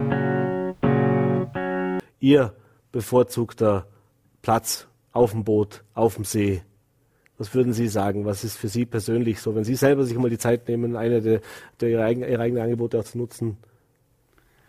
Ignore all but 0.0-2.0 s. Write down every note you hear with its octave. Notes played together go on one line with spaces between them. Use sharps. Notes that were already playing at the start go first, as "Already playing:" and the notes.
Already playing: A#2 C#3
F#3 C#4 F#4
A#2 C#3 F#3 C#4 F#4
F#3 C#4 F#4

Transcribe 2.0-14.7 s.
Ihr bevorzugter Platz auf dem Boot, auf dem See? Was würden Sie sagen? Was ist für Sie persönlich so, wenn Sie selber sich mal die Zeit nehmen, eine der, der ihre, eigene, ihre eigenen Angebote auch zu nutzen?